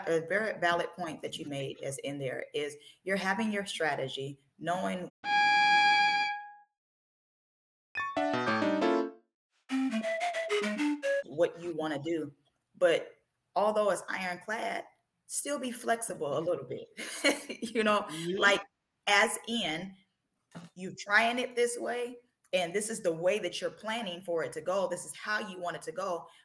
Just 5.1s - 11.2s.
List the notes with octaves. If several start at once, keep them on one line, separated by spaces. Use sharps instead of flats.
G#5 D7
C#6 A6 D#7
D4 E5 F#5
B2
A2 A3 C#5 D6 G6
G3 D4 D#4
A#3 C#4 E4 F4 A4
C4
A3
E5
F5
E5
G#4
G#3
D4
C#5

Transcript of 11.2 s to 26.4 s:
what you want to do. But although it's ironclad, still be flexible a little bit. you know, mm-hmm. like as in you trying it this way, and this is the way that you're planning for it to go. This is how you want it to go